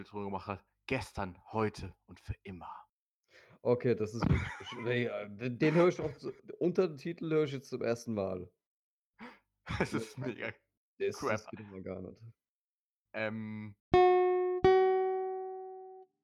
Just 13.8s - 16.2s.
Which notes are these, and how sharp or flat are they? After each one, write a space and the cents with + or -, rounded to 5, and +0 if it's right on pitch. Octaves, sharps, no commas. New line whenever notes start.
F#4 -30
F#4 +30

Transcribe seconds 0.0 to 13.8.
drüber gemacht hat. Gestern, heute und für immer. Okay, das ist wirklich ja, den den höre ich auch Untertitel höre ich jetzt zum ersten Mal. Es ist mega. Das Crap. das geht mal gar nicht. Ähm,